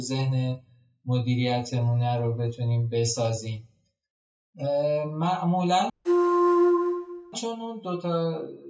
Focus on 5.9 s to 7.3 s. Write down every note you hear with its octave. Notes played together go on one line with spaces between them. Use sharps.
F4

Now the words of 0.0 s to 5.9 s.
ذهن مدیریتمونه رو بتونیم بسازیم. معمولا